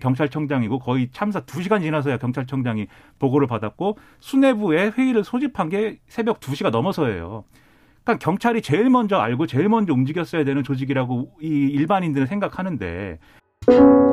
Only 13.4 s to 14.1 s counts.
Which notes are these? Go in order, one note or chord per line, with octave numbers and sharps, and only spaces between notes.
B3
C#4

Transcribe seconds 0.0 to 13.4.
경찰청장이고 거의 참사 2시간 지나서야 경찰청장이 보고를 받았고 수뇌부에 회의를 소집한 게 새벽 2시가 넘어서예요. 그러니까 경찰이 제일 먼저 알고 제일 먼저 움직였어야 되는 조직이라고 이 일반인들은 생각하는데